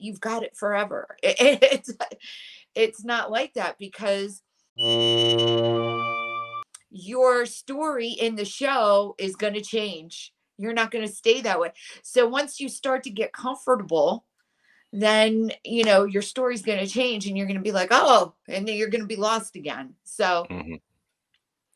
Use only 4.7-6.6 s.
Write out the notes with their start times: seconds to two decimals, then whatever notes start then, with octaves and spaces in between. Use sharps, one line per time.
4.79 A#2 F#7
5.75 D6